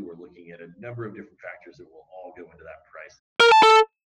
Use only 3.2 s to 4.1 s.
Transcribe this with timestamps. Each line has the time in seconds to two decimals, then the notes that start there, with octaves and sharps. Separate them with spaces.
3.40 A#4
3.52 A5
3.63 A4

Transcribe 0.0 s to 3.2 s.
We're looking at a number of different factors that will all go into that price